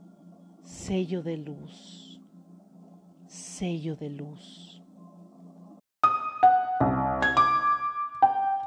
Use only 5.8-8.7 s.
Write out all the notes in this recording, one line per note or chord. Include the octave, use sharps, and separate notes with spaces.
D#6
F#5
C2
G#6
D6
G5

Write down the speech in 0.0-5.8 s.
sello de luz, sello de luz.